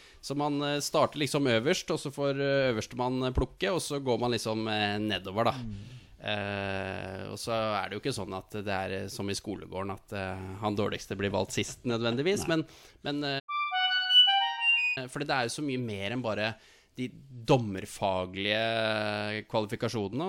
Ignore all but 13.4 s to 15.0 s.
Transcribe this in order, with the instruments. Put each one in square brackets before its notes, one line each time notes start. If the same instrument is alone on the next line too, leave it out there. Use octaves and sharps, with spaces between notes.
[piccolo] D6
F#5
F#6
F#7
G5
A#5
F7
D#7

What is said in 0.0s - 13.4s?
så man eh, starter liksom øverst, og så får øverstemann plukke, og så går man liksom nedover, da. Eh, og så er det jo ikke sånn at det er som i skolegården at eh, han dårligste blir valgt sist, nødvendigvis. Men, men